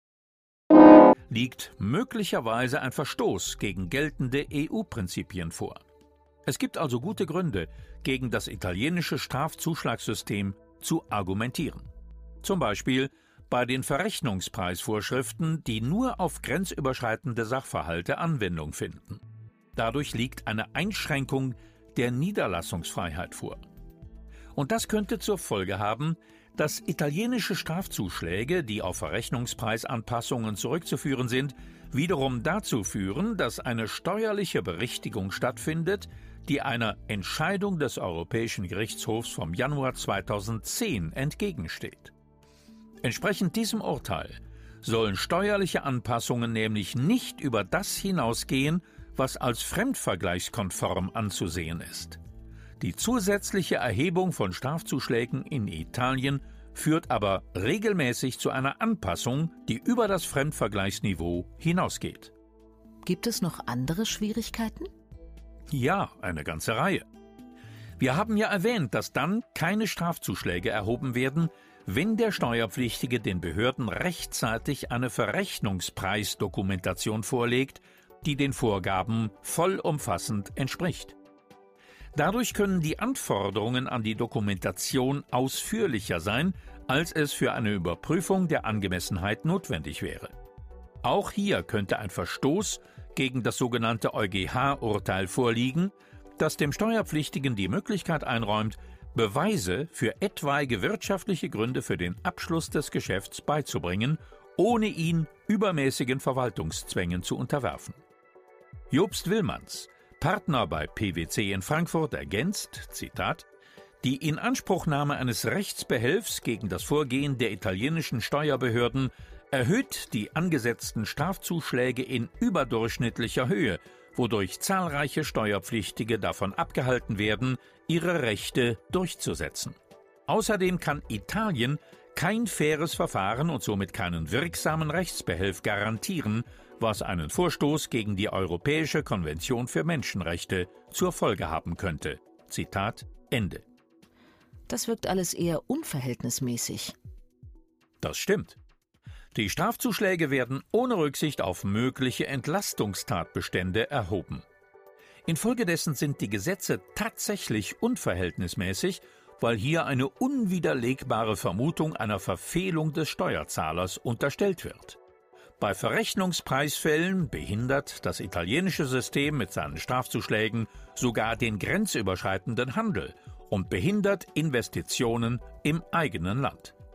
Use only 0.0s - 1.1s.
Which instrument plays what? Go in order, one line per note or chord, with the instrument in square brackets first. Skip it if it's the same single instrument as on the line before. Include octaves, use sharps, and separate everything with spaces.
[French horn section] F3 G#3 B3 D4 D#4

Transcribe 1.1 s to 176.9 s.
liegt möglicherweise ein Verstoß gegen geltende EU-Prinzipien vor. Es gibt also gute Gründe, gegen das italienische Strafzuschlagssystem zu argumentieren. Zum Beispiel bei den Verrechnungspreisvorschriften, die nur auf grenzüberschreitende Sachverhalte Anwendung finden. Dadurch liegt eine Einschränkung der Niederlassungsfreiheit vor. Und das könnte zur Folge haben, dass italienische Strafzuschläge, die auf Verrechnungspreisanpassungen zurückzuführen sind, wiederum dazu führen, dass eine steuerliche Berichtigung stattfindet, die einer Entscheidung des Europäischen Gerichtshofs vom Januar 2010 entgegensteht. Entsprechend diesem Urteil sollen steuerliche Anpassungen nämlich nicht über das hinausgehen, was als fremdvergleichskonform anzusehen ist. Die zusätzliche Erhebung von Strafzuschlägen in Italien führt aber regelmäßig zu einer Anpassung, die über das Fremdvergleichsniveau hinausgeht. Gibt es noch andere Schwierigkeiten? Ja, eine ganze Reihe. Wir haben ja erwähnt, dass dann keine Strafzuschläge erhoben werden, wenn der Steuerpflichtige den Behörden rechtzeitig eine Verrechnungspreisdokumentation vorlegt, die den Vorgaben vollumfassend entspricht. Dadurch können die Anforderungen an die Dokumentation ausführlicher sein, als es für eine Überprüfung der Angemessenheit notwendig wäre. Auch hier könnte ein Verstoß gegen das sogenannte EuGH-Urteil vorliegen, das dem Steuerpflichtigen die Möglichkeit einräumt, Beweise für etwaige wirtschaftliche Gründe für den Abschluss des Geschäfts beizubringen, ohne ihn übermäßigen Verwaltungszwängen zu unterwerfen. Jobst Willmanns, Partner bei PwC in Frankfurt, ergänzt, Zitat, die Inanspruchnahme eines Rechtsbehelfs gegen das Vorgehen der italienischen Steuerbehörden erhöht die angesetzten Strafzuschläge in überdurchschnittlicher Höhe, wodurch zahlreiche Steuerpflichtige davon abgehalten werden, ihre Rechte durchzusetzen. Außerdem kann Italien kein faires Verfahren und somit keinen wirksamen Rechtsbehelf garantieren, was einen Vorstoß gegen die Europäische Konvention für Menschenrechte zur Folge haben könnte. Zitat Ende. Das wirkt alles eher unverhältnismäßig. Das stimmt. Die Strafzuschläge werden ohne Rücksicht auf mögliche Entlastungstatbestände erhoben. Infolgedessen sind die Gesetze tatsächlich unverhältnismäßig, weil hier eine unwiderlegbare Vermutung einer Verfehlung des Steuerzahlers unterstellt wird. Bei Verrechnungspreisfällen behindert das italienische System mit seinen Strafzuschlägen sogar den grenzüberschreitenden Handel und behindert Investitionen im eigenen Land.